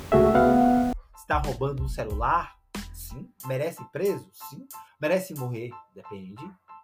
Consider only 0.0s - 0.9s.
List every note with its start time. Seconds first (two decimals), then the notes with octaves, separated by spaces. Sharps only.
0.12 C#2 A3 F#4 G#4 E5
0.35 B3 F5 F#5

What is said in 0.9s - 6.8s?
está roubando um celular? Sim. Merece preso? Sim. Merece morrer? Depende.